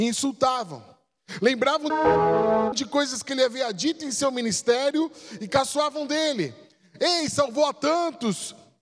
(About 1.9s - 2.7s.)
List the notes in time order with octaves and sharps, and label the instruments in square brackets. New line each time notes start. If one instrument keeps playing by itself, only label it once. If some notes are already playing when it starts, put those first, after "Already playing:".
Already playing: [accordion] D#4 [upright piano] A4
[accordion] E3 [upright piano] G#4 B4
[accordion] A3